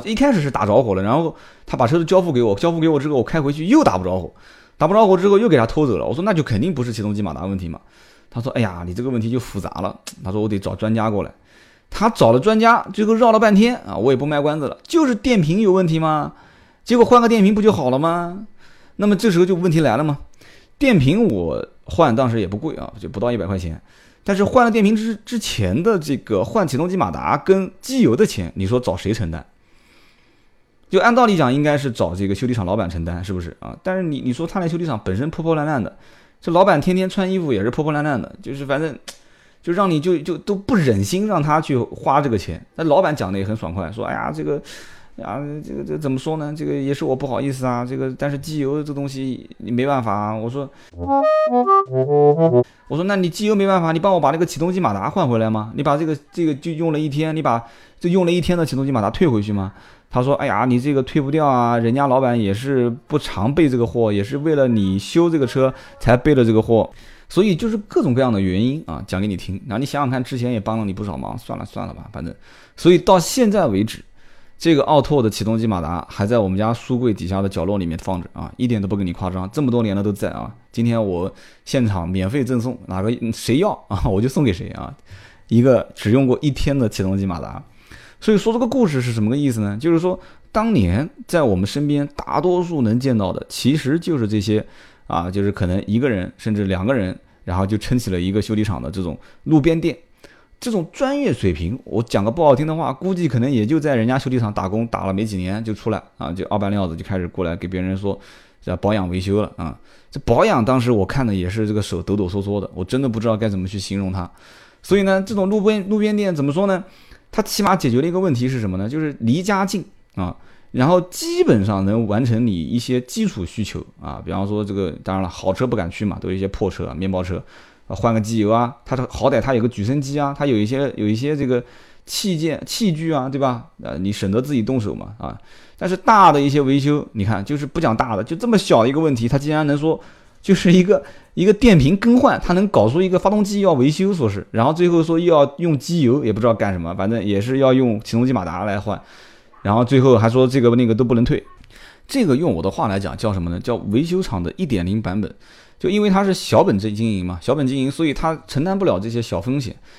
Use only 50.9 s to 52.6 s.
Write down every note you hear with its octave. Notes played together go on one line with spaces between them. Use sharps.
F2
C#4
D#5
B3
G4
C3
D3
E3
B2